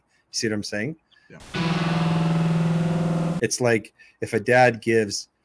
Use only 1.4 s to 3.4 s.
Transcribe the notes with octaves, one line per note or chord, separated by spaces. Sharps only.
E3 F#3